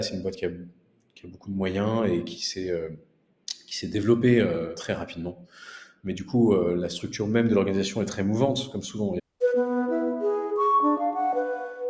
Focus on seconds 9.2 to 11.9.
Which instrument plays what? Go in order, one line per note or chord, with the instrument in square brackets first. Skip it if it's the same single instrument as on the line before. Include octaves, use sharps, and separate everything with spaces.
[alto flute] B4
B3
E4
G#4
C#6
D4
F5
F#5
B4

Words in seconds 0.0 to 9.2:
C'est une boîte qui a, qui a, beaucoup de moyens et qui s'est qui s'est développée très rapidement. Mais du coup, la structure même de l'organisation est très mouvante, comme souvent dans les